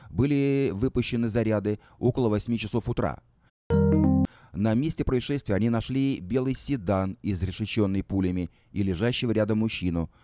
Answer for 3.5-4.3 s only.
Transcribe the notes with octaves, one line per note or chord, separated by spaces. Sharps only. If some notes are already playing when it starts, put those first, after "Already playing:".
F2 D#3 G3 A#4
D#4
C4